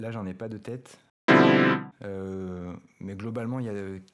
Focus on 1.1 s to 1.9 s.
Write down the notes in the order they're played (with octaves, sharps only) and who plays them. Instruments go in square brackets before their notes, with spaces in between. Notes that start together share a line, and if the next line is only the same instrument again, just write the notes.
[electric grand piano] B2 D3 F3 G3 C4 E4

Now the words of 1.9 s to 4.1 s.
mais globalement, il y a